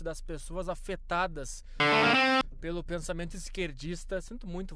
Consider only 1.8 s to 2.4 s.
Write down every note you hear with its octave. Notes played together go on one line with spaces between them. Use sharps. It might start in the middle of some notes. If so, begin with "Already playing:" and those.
Already playing: D3
A3
A#3
C4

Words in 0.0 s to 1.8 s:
das pessoas afetadas